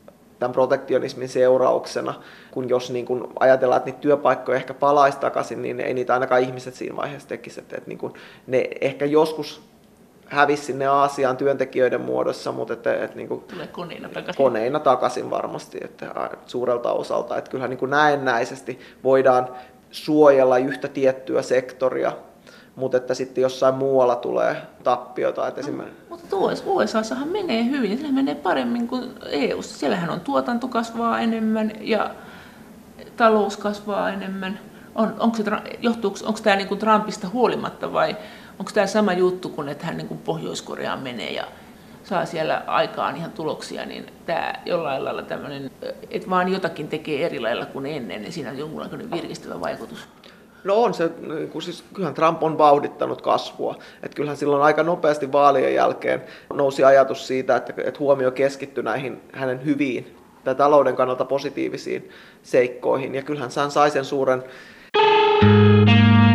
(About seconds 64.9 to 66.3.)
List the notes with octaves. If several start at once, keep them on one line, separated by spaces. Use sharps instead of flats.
G#4 A4
G#2
A#3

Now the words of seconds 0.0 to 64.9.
tämän protektionismin seurauksena, kun jos niin kuin ajatellaan, että niitä työpaikkoja ehkä palaisi takaisin, niin ei niitä ainakaan ihmiset siinä vaiheessa tekisi. Että, että niin kuin ne ehkä joskus hävisi sinne Aasiaan työntekijöiden muodossa, mutta että, että niin kuin Tulee koneina takaisin. koneina takaisin varmasti että suurelta osalta. Että kyllähän niin kuin näennäisesti voidaan suojella yhtä tiettyä sektoria, mutta että sitten jossain muualla tulee tappiota. Että esimerkiksi... Mutta USAssahan menee hyvin, siellä menee paremmin kuin eu Siellähän on tuotanto kasvaa enemmän ja talous kasvaa enemmän. On, onko, se, johtuuko, onko tämä niin kuin Trumpista huolimatta vai onko tämä sama juttu kuin että hän niin kuin Pohjois-Koreaan menee ja saa siellä aikaan ihan tuloksia, niin tämä jollain lailla tämmöinen, että vaan jotakin tekee eri lailla kuin ennen, niin siinä on jonkunlainen virkistävä vaikutus. No on se, kun siis, kyllähän Trump on vauhdittanut kasvua. Että kyllähän silloin aika nopeasti vaalien jälkeen nousi ajatus siitä, että, että huomio keskittyi näihin hänen hyviin tai talouden kannalta positiivisiin seikkoihin. Ja kyllähän hän sai sen suuren,